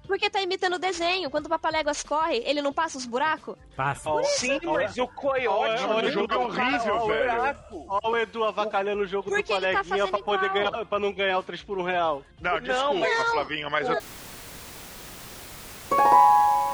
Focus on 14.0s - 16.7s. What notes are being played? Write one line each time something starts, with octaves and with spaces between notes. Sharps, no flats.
C#5
G#5
A#5
B5